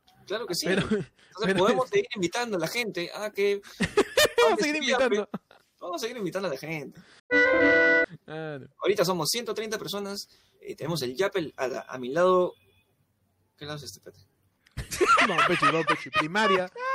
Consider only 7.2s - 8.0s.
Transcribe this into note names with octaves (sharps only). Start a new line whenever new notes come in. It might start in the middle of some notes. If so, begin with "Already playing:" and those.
D4 B4
C5
E4
D4 B4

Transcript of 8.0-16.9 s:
Ah, no. Ahorita somos 130 personas. eh, tenemos el Yapel a, la- a mi lado. ¿Qué lado es este, Pete? No, Pechi, no, Pechi. Primaria,